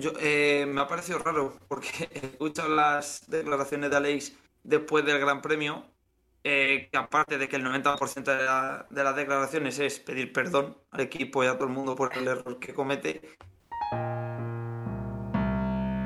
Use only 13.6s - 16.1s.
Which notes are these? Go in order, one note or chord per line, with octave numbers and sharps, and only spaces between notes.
A#5
G#5
A#2 D#5 G5
A#2
C2
C2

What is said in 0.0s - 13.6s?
Yo, eh, me ha parecido raro porque he escuchado las declaraciones de Alex después del Gran Premio eh, que aparte de que el 90% de, la, de, las declaraciones es pedir perdón al equipo y a todo el mundo por el error que comete,